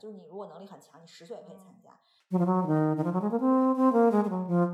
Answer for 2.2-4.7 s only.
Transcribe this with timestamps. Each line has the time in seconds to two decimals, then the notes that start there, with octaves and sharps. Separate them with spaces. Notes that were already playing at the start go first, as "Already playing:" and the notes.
2.31 F#3
2.39 F3
2.46 F#3
2.63 F3
2.67 D#3
2.97 D#3
3.04 F3
3.13 F#3
3.22 G#3
3.31 A#3
3.40 C4
3.76 C4
3.93 A#3
4.12 G#3
4.25 G#3
4.30 F#3
4.47 F3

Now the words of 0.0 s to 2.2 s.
就是你如果能力很强，你十岁也可以参加。